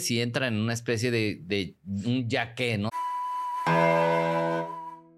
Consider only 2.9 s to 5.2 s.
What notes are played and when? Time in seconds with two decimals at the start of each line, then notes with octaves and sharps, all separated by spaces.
2.93 B5
3.66 E2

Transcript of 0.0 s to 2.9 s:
si entran en una especie de, de un ya que, ¿no?